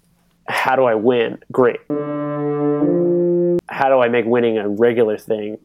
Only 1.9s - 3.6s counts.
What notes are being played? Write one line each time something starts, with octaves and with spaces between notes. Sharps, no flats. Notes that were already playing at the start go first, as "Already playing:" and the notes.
Already playing: D3
F3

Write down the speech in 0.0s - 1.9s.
How do I win? Great.